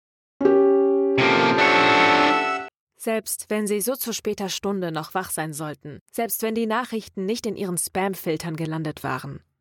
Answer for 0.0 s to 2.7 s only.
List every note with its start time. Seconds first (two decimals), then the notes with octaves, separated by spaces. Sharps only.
0.41 C#4 G4
1.18 C3 F3 A#3 A4
1.58 D4 C#5 E5 F#5 E6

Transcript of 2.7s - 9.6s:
Selbst wenn sie so zu später Stunde noch wach sein sollten, selbst wenn die Nachrichten nicht in ihren Spam-Filtern gelandet waren,